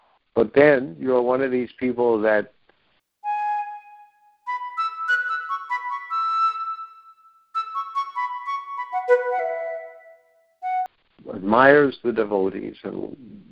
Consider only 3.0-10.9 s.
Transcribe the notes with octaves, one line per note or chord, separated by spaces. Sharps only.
G#5
B5
E6
F#6
E6
C#6
B5
C#6
E6
E6
C#6
C#6
B5
C#6
B5
F#5
B4
F#5
E5
F#5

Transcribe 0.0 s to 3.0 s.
but then you are one of these people that